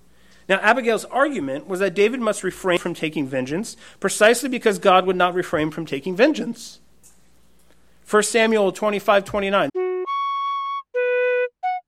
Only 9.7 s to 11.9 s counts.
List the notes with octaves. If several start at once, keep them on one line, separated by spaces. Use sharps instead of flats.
F#4
C#6
B4
F#5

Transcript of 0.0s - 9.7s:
Now, Abigail's argument was that David must refrain from taking vengeance precisely because God would not refrain from taking vengeance. 1 Samuel 25, 29.